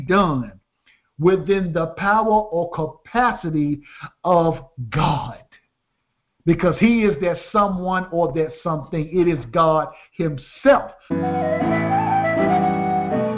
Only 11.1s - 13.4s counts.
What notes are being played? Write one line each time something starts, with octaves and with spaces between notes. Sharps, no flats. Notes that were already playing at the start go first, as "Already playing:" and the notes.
Already playing: F#2 E3 B3
F#5
F#5
D#5
E5
A1 A2 E3 B3 F#5
E5
G5
A5
F#5
G5
E5
F#2 E3 G3 D#4 E5
F#5
F#5
B2 A3 D#5